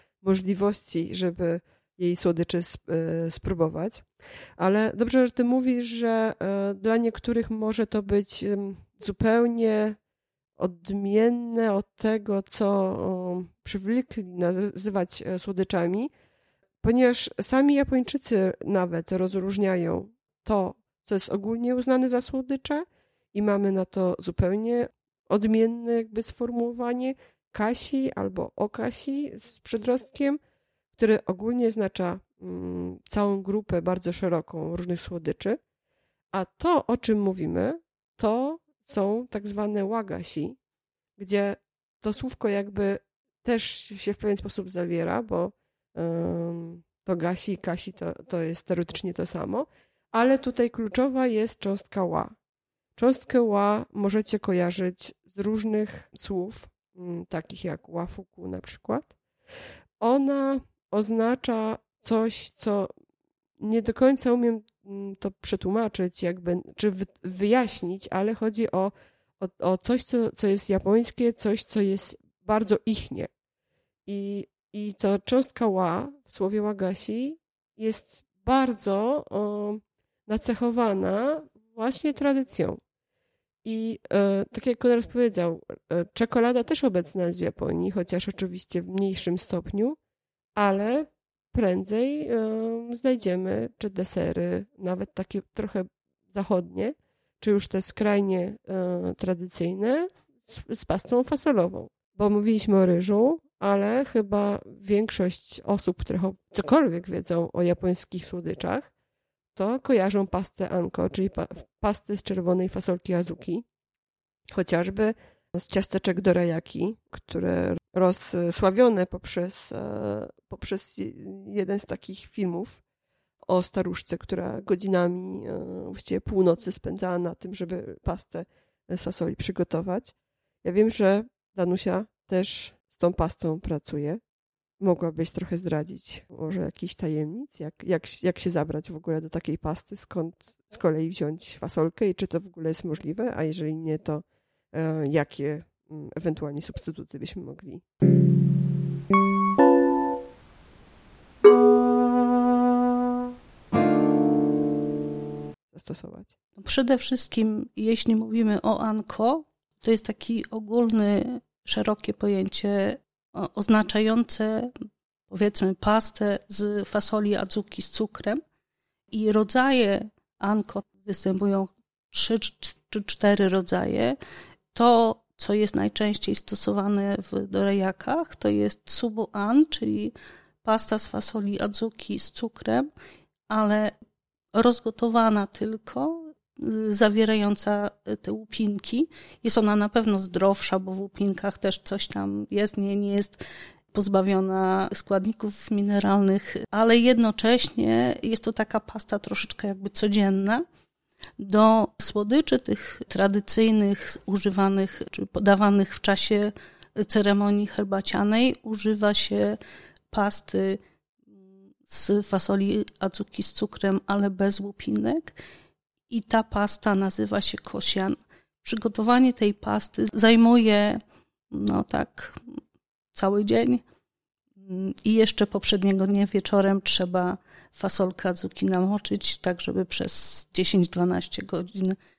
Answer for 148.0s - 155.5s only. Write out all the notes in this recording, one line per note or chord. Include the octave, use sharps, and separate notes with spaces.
C#3 F3 G3
G3 C#6
C#4 F4 B4 A5
B3 G#4 C6
D3 A3 A#3 D4 D#4 F4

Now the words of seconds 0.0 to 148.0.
możliwości, żeby jej słodyczy e, spróbować. Ale dobrze, że ty mówisz, że e, dla niektórych może to być zupełnie odmienne od tego, co przywykli nazywać e, słodyczami, ponieważ sami Japończycy nawet rozróżniają to, co jest ogólnie uznane za słodycze i mamy na to zupełnie odmienne jakby sformułowanie kasi albo okasi z przedrostkiem, które ogólnie oznacza mm, całą grupę bardzo szeroką różnych słodyczy. A to, o czym mówimy, to są tak zwane łagasi, gdzie to słówko jakby też się w pewien sposób zawiera, bo to gasi i kasi to, to jest teoretycznie to samo, ale tutaj kluczowa jest cząstka ła. Cząstkę ła możecie kojarzyć z różnych słów, mm, takich jak łafuku na przykład. Ona oznacza coś, co nie do końca umiem to przetłumaczyć, jakby, czy wyjaśnić, ale chodzi o, o, o coś, co, co jest japońskie, coś, co jest bardzo ichnie. I, i to cząstka ła w słowie wagasi jest bardzo o, nacechowana właśnie tradycją. I e, tak jak Konrad powiedział, e, czekolada też obecna jest w Japonii, chociaż oczywiście w mniejszym stopniu, ale prędzej znajdziemy czy desery, nawet takie trochę zachodnie, czy już te skrajnie e, tradycyjne z, z pastą fasolową. Bo mówiliśmy o ryżu, ale chyba większość osób, które cokolwiek wiedzą o japońskich słodyczach, to kojarzą pastę anko, czyli pa pastę z czerwonej fasolki azuki, chociażby z ciasteczek dorayaki, które rozsławione poprzez, e, poprzez jeden z takich filmów o staruszce, która godzinami, e, właściwie północy spędzała na tym, żeby pastę fasoli przygotować. Ja wiem, że Danusia też z tą pastą pracuje. Mogłabyś trochę zdradzić może jakiś tajemnic, jak, jak, jak się zabrać w ogóle do takiej pasty, skąd z kolei wziąć fasolkę i czy to w ogóle jest możliwe, a jeżeli nie, to jakie mm, ewentualnie substytuty byśmy mogli